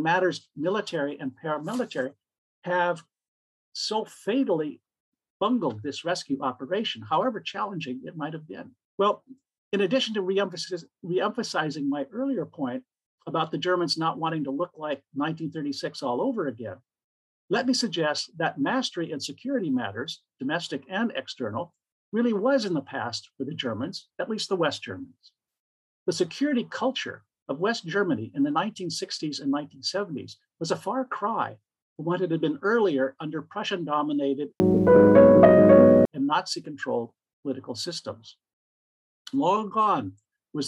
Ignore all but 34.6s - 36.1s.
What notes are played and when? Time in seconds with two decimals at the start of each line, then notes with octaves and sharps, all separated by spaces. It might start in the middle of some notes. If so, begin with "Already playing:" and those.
Already playing: G#2 F#3
34.74 F#3
34.87 B4
34.94 G#2
35.15 B3 C#5
35.35 F#3
35.43 D#5
35.57 G#2
35.69 C#5
35.76 B3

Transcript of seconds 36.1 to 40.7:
and Nazi controlled political systems. Long gone was